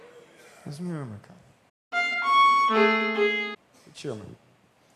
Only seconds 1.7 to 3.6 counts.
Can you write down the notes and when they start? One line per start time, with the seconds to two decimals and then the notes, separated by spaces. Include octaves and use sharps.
1.93 F5
2.24 C#6
2.71 A3 G#4
3.15 G#4